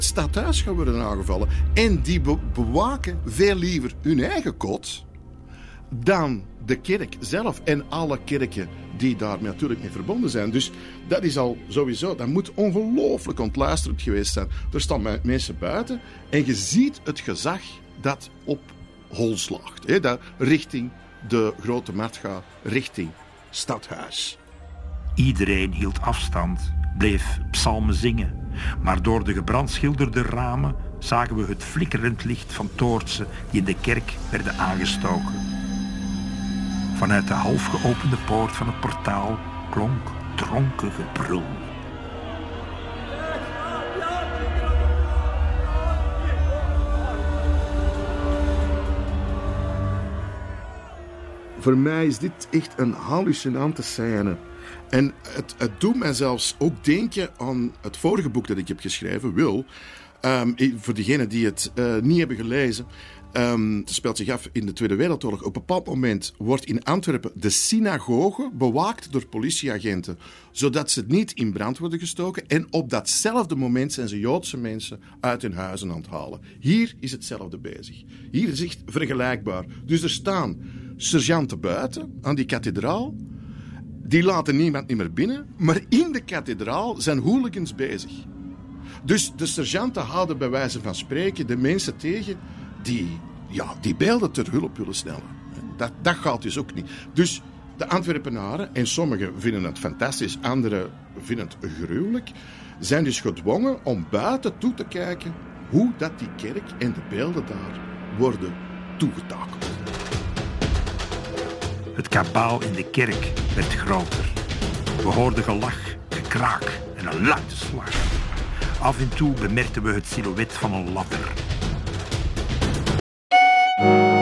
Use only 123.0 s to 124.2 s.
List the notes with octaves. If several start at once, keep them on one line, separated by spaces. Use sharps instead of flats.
F#5
G#2 D#3 F#3 F#5